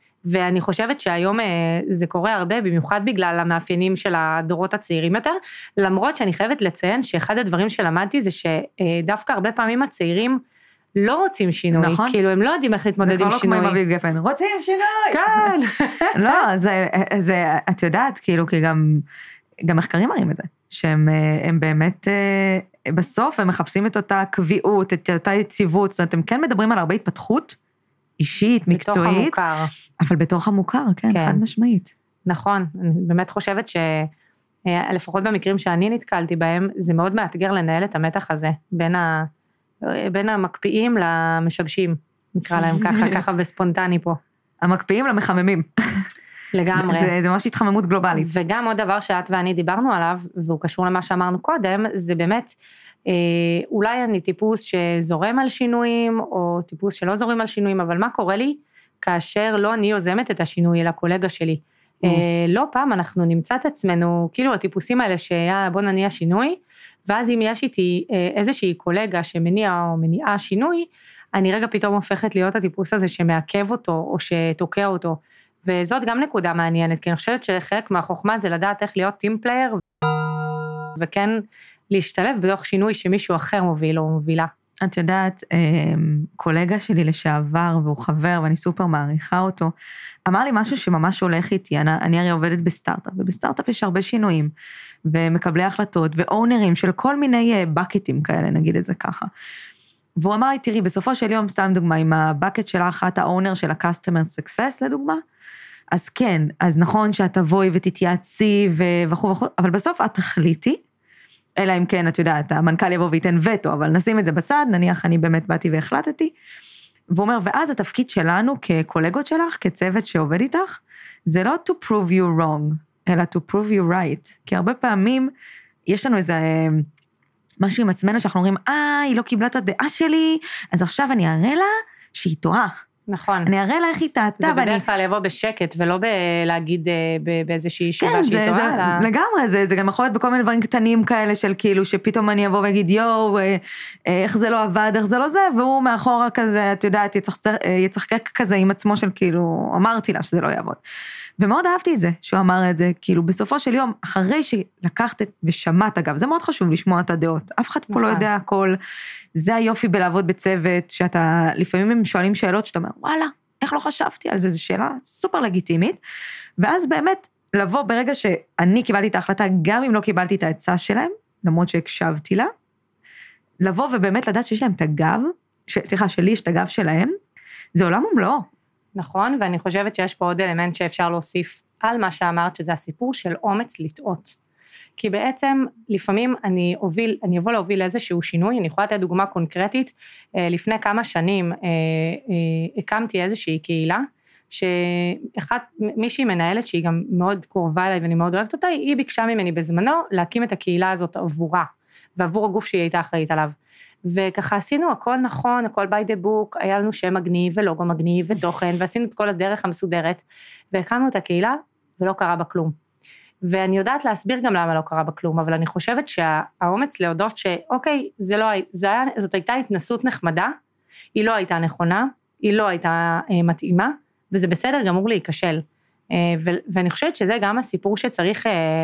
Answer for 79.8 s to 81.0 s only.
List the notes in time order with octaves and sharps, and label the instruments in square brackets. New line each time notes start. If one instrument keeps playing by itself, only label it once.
[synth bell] D#3 A#4 F#5 B5 F6